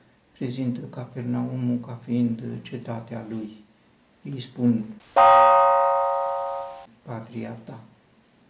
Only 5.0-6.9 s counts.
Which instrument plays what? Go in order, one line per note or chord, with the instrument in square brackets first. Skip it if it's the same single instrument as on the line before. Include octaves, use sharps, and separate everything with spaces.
[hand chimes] C#5 F5 G5 A#5 C6 D#6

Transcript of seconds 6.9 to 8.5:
patria ta.